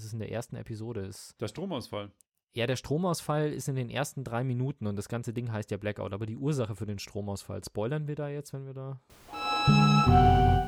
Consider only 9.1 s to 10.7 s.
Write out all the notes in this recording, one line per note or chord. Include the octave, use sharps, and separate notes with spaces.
G#5 E6
D3 G#3
F#1 F2 B2 G4 F#5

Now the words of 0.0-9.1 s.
ist in der ersten Episode. Ist, Der Stromausfall. Ja, der Stromausfall ist in den ersten drei Minuten und das ganze Ding heißt ja Blackout, aber die Ursache für den Stromausfall, spoilern wir da jetzt, wenn wir da.